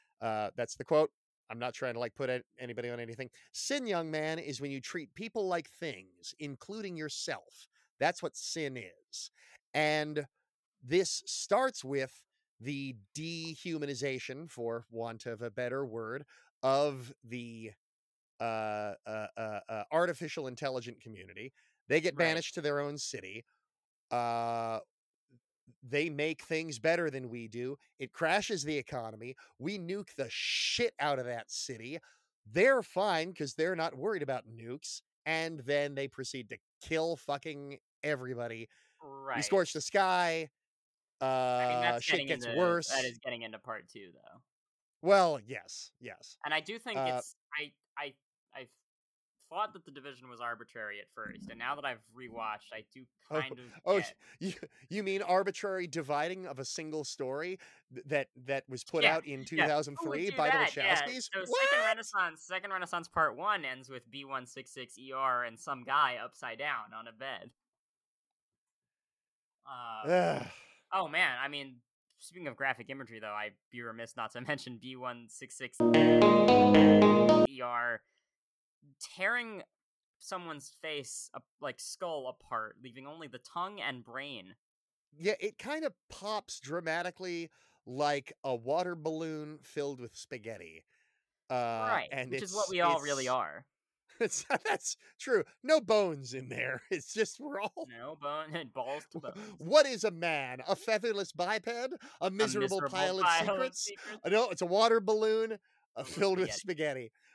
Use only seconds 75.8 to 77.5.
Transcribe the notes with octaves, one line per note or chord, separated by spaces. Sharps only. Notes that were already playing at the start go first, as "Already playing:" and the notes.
Already playing: A#2 D#4
D#3
G#3
G#2 B3
D#3
A#2 G#3
D#4